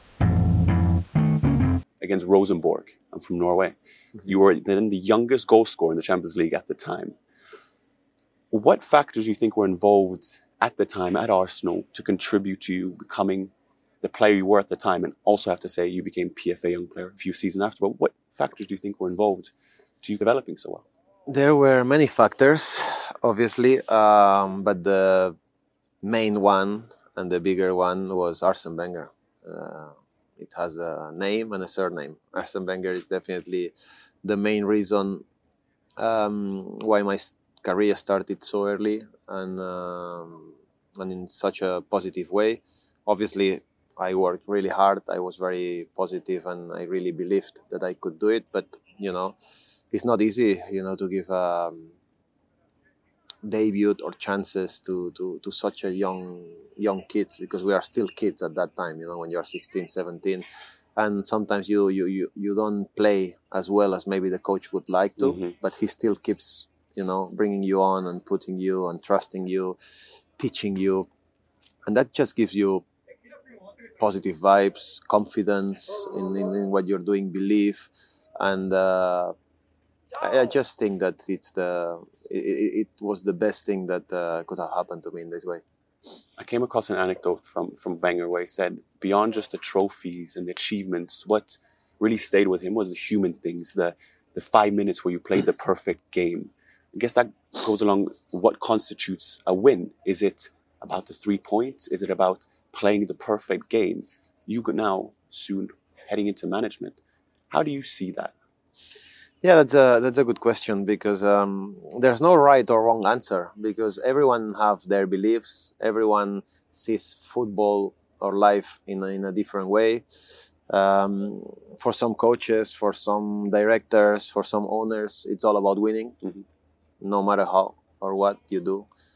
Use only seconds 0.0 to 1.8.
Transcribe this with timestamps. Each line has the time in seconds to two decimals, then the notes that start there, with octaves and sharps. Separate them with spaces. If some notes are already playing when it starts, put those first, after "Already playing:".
0.20 A1 F2 G#2
0.68 F2 G#2 E3
1.15 D#3 A3
1.43 C#2 A#3 C#4
1.60 F1 F#2 C4